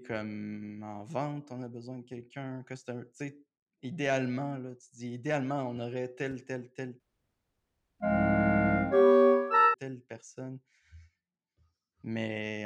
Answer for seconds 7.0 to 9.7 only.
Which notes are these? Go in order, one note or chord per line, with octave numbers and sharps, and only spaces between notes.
C2 G#2 F3 G#3 C4 F5
B3 G4 C#5
A#4 A5 A#5 E6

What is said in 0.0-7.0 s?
comme en vente, on a besoin de quelqu'un, customer. Tu sais, idéalement, là, tu dis, idéalement, on aurait telle, telle, telle,